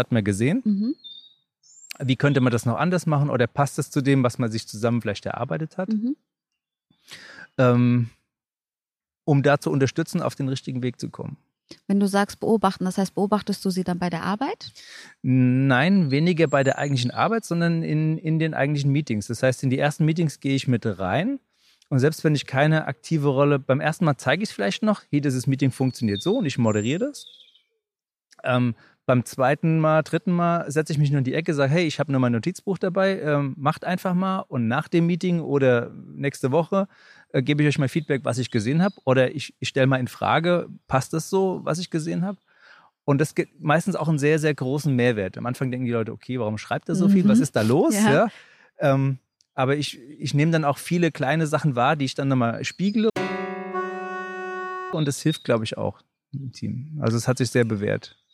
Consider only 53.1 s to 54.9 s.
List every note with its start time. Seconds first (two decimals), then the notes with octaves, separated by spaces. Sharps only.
53.16 F#3 G3
53.73 F#4